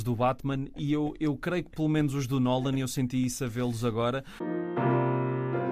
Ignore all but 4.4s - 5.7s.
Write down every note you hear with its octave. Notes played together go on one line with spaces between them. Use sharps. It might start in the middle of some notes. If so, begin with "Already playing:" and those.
Already playing: F3 A#3 D#4
C3 G3 A#3 F4
G3 C4 F4